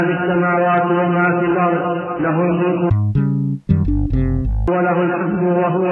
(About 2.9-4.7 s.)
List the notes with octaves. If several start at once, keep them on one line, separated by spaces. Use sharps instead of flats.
G#2
C#3 G3
F#2 D#3 G3
G1 D4
F#1 C3
G#1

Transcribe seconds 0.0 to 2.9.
في السماوات وما في الأرض له الملك